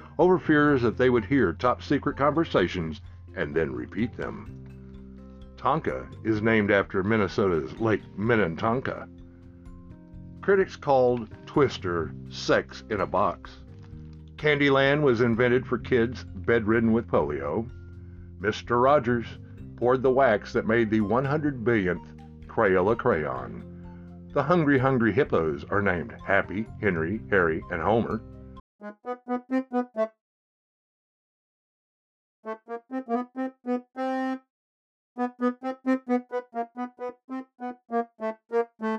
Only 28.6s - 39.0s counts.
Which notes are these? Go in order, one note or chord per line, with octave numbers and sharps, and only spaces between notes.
G#3
B3
B3
C4
B3
A3
A3
A#3
C4
A#3
B3
C4
B3
C4
B3
B3
C4
C4
B3
B3
A#3
B3
B3
C4
B3
A#3
A3
A#3
A3